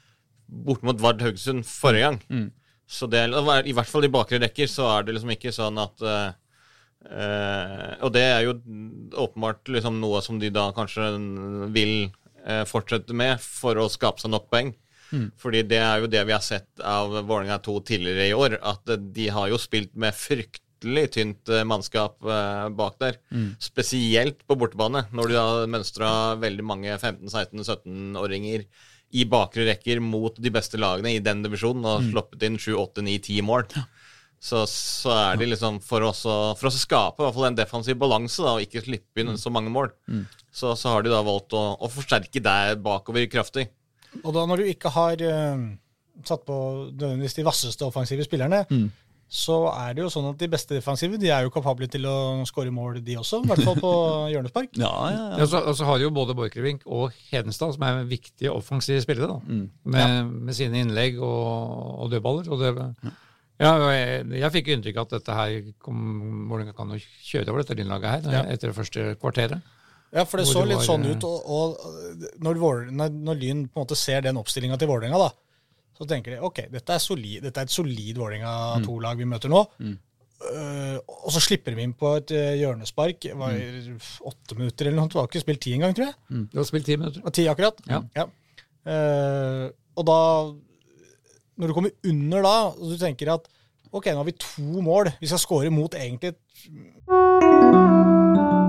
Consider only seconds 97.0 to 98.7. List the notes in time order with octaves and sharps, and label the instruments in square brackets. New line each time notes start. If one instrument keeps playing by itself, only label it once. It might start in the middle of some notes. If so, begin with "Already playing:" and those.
[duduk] F#4
[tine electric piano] E4 [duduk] F#4
[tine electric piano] D4
B3
[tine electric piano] F#3 [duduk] F#4
[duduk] E4
E4
[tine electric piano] G3 [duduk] D4
[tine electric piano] F#3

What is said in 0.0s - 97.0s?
bort mot Vard Haugesund forrige gang. Mm. Så det, I hvert fall i bakre rekker så er det liksom ikke sånn at eh, Eh, og det er jo åpenbart liksom noe som de da kanskje vil eh, fortsette med for å skape seg nok poeng. Fordi det er jo det vi har sett av Vålerenga 2 tidligere i år, at eh, de har jo spilt med fryktelig tynt mannskap bak der. Spesielt på bortebane, når de har mønstra veldig mange 15-16-17-åringer i bakre rekker mot de beste lagene i den divisjonen og sluppet inn 7-8-9-10 mål. Så, så er det liksom for oss å, for oss å skape i hvert fall en defensiv balanse da, og ikke slippe inn så mange mål, så, så har de da valgt å, å forsterke der bakover kraftig. Og da når du ikke har uh, satt på nødvendigvis de vasseste offensive spillerne, så er det jo sånn at de beste defensive de er jo kapable til å skåre mål, de også. I hvert fall på hjørnespark. Ja, ja, ja. Ja, så, og så har jo både Borchgrevink og Hedenstad, som er viktige offensive spillere, da, med, med sine innlegg og, og dødballer. Og det, ja, jeg, jeg fikk inntrykk av at dette her kom, Vålerenga kan jo kjøre over dette Lynlaget her Ja. etter det første kvarteret. Ja, for det så litt var, sånn eh, ut. Og, og når, Vål- når, når Lyn på en måte ser den oppstillinga til Vålerenga, da, så tenker de ok, dette er, solid, dette er et solid Vålerenga 2-lag vi møter nå. Eh, og så slipper de inn på et eh, hjørnespark. Det var åtte minutter eller noe. Det var ikke spilt ti engang, tror jeg. Du har spilt ti minutter. Og ti akkurat. Ja. Eh, og da, når du kommer under da, og du tenker at ok, nå har vi to mål. Vi skal score mot egentlig et